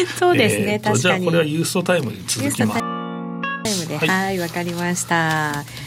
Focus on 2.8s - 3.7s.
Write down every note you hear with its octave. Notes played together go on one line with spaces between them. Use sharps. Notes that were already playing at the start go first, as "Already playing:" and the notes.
Already playing: F3 A#3 C#4 D5
C#5